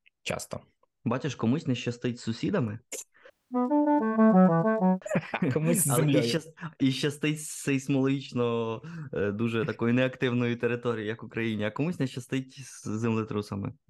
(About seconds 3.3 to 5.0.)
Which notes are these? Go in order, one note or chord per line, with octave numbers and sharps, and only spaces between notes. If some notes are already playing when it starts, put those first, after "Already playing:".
B3
D4
D4
A3
A3
F#3
E3
A3
F#3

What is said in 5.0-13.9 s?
Комусь з землею. І, щас, і щастить сейсмологічно е, дуже такою неактивною територією, як Україні, а комусь не щастить з землетрусами.